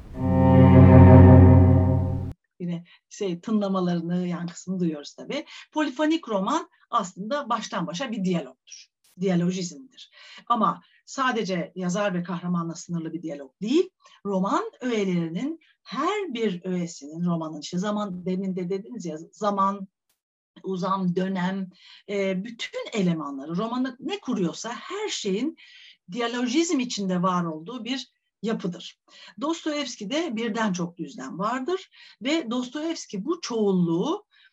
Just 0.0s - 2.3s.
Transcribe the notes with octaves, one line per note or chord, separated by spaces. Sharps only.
F#2 C3